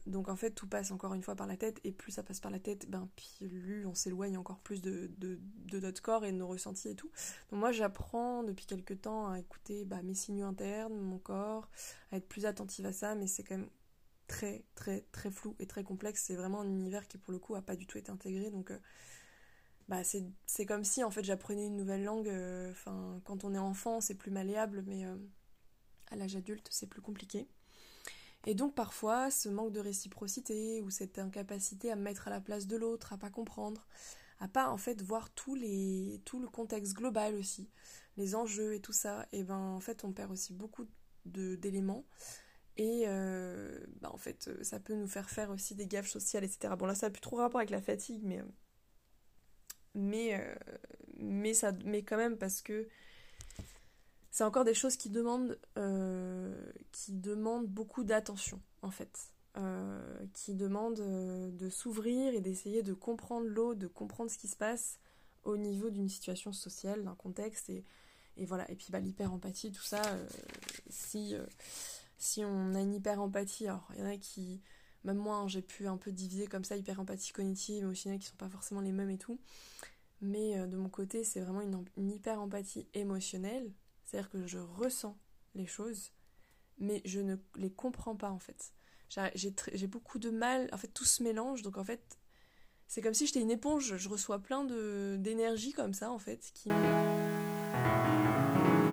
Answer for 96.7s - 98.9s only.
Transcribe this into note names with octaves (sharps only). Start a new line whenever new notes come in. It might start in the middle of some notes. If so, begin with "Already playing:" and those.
Already playing: E3 G#3
E3 G#3
B2
A2
G#2
A2
C#3 E3
D#3 F#3
E3 G#3